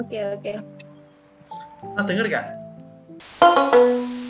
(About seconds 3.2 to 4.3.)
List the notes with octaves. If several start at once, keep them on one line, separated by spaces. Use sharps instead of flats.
F4
C#4
B3